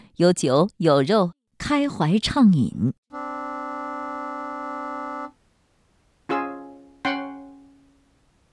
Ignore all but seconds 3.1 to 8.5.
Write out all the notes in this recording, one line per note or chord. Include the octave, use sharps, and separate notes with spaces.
C4 D4
C#4 F4 G#4 E6
C#4 F#5 G5 C6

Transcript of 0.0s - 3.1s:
有酒有肉，开怀畅饮，